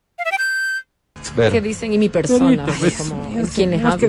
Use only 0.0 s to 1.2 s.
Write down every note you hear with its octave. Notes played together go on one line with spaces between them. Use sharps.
F5
E5
G5
G6